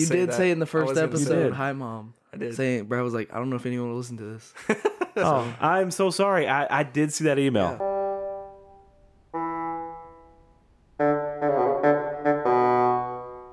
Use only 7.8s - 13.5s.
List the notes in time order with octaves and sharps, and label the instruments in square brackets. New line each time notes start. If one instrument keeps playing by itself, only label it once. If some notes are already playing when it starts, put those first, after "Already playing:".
Already playing: [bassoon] G3
E3
D3
D3
C#3
B2
C#3
D3
D3
B2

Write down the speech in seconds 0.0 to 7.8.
you say did that. say in the I first was gonna episode, say- "Hi, mom." I did. Saying, Brad was like, "I don't know if anyone will listen to this." Oh, I'm so sorry. I, I did see that email. Yeah.